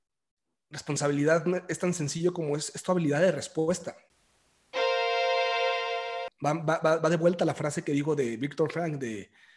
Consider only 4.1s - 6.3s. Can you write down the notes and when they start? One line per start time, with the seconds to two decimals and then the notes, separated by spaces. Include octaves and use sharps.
4.75 A#4 C5 F5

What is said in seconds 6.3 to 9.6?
Va, va, va, de vuelta la frase que digo de Víctor Frank de